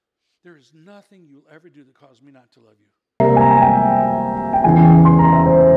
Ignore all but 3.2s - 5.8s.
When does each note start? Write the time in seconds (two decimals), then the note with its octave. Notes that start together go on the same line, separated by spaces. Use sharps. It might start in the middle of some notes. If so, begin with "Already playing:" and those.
Already playing: C3 G3 A#3 E5 A#5
3.36 G#5
3.41 A#5
3.50 G#5
3.61 G5
4.53 G5
4.64 E2 C#3 E3 G#5
5.05 C6
5.19 A#5
5.33 E5
5.46 C5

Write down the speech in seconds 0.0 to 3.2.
There is nothing you'll ever do that causes me not to love you.